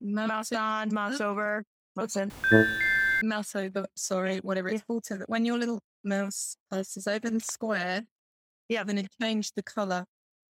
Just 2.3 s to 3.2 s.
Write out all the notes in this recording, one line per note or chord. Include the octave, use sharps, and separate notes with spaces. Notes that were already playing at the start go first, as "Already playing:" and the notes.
G6
A2 A6
C7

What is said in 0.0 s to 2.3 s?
mouse on, mouse over. What's it?